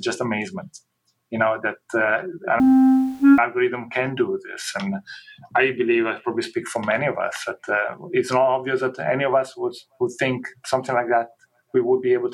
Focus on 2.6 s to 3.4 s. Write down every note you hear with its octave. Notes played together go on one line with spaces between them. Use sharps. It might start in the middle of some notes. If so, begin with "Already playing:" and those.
Already playing: C4
C#4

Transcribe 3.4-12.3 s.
algorithm can do this and i believe i probably speak for many of us that uh, it's not obvious that any of us would, would think something like that we would be able